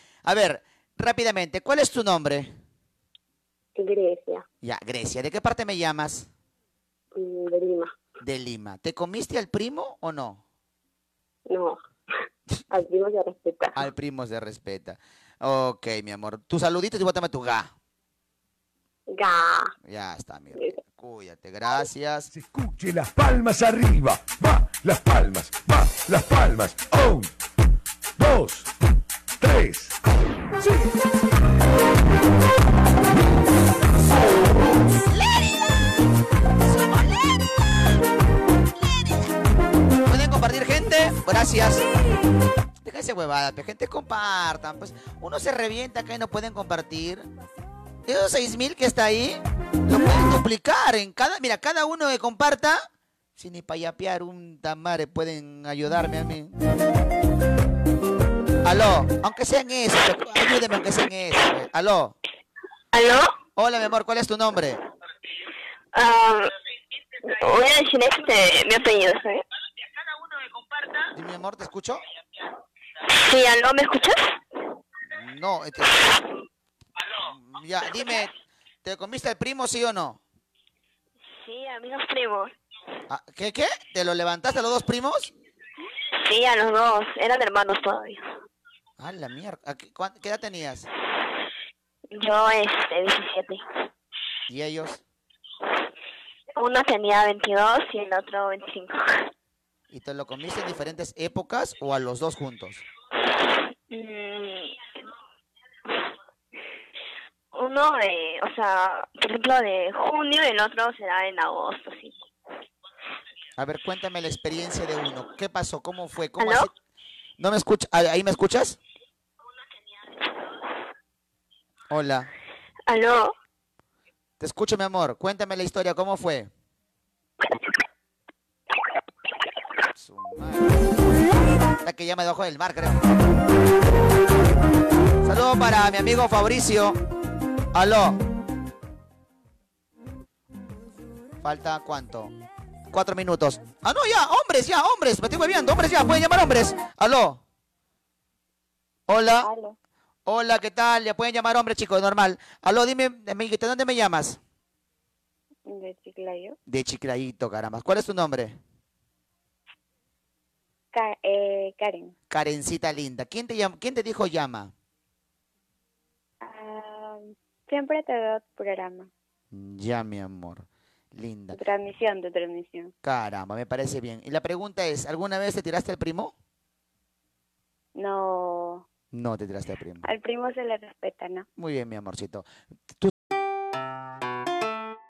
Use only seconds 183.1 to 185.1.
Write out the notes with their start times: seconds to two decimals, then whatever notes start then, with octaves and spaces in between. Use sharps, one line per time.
183.31 G4
183.73 C3
184.22 B2
184.46 F4
184.61 A3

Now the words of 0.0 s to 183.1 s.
A ver, rápidamente, ¿cuál es tu nombre? Grecia, Ya, Grecia, ¿de qué parte me llamas? mm, de Lima. De Lima. ¿Te comiste al primo o no? No, al primo se respeta. Al primo se respeta. Ok, mi amor. Tu saludito y bótame tu ga. Ya está, mi. Cuídate, gracias. Escuche las palmas arriba. Va, las palmas. Va, las palmas. Un, dos, tres. ¿Pueden compartir, gente? Gracias. Déjense huevadas, gente, compartan. Pues uno se revienta acá y no pueden compartir. Esos seis mil que está ahí, lo pueden duplicar en cada. Mira, cada uno que comparta, sin ni payapear un tamare, pueden ayudarme a mí. Aló, aunque sean eso, ayúdeme aunque sean eso. Aló. ¿Aló? Hola, mi amor, ¿cuál es tu nombre? Voy a decir este, mi apellido, ¿sabes? Sí, mi amor, ¿te escucho? Sí, ¿aló? ¿Me escuchas? No, este- Ya, dime, ¿te comiste el primo, sí o no? Sí, a mis primos. Ah, ¿Qué, qué? ¿Te lo levantaste a los dos primos? Sí, a los dos. Eran hermanos todavía. Ah, la mierda. ¿A ¿Qué, qué edad tenías? Yo, este, 17. ¿Y ellos? Uno tenía 22 y el otro 25. ¿Y te lo comiste en diferentes épocas o a los dos juntos? Mm, Uno de, o sea, por ejemplo, de junio y el otro será en agosto, sí. A ver, cuéntame la experiencia de uno. ¿Qué pasó? ¿Cómo fue? ¿Cómo ¿Aló? ¿No me escuchas? ¿Ahí me escuchas? Hola. ¿Aló? Te escucho, mi amor. Cuéntame la historia. ¿Cómo fue? Su madre. La que llama debajo del mar, creo. Saludo para mi amigo Fabricio. Aló. Falta cuánto? Cuatro minutos. Ah, no, ya, hombres, ya, hombres. Me estoy viendo, hombres, ya, pueden llamar hombres. Aló. Hola. Hola, ¿qué tal? Ya pueden llamar hombres, chicos, normal. Aló, dime, ¿de dónde me llamas? ¿De Chiclayo? De Chiclayito, caramba. ¿Cuál es tu nombre? Ka- eh, Karen. Karencita linda. ¿Quién te, llam- ¿Quién te dijo llama? Ah, siempre te veo tu programa. Ya, mi amor. Linda. Tu transmisión, tu transmisión. Caramba, me parece bien. Y la pregunta es, ¿alguna vez te tiraste al primo? No, No te tiraste al primo. al primo se le respeta, ¿no? Muy bien, mi amorcito. ¿Tu